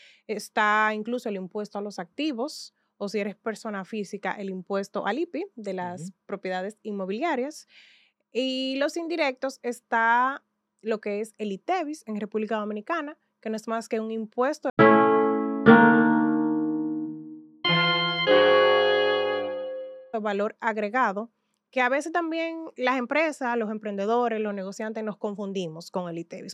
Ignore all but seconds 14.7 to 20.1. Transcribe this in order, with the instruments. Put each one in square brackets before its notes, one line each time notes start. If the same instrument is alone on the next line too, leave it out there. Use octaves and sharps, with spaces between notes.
[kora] A3 C#4 E4
D#3 A#3 D4
[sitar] E3 F4 [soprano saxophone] C6
[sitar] G2 F#4 [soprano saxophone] G#4 [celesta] C5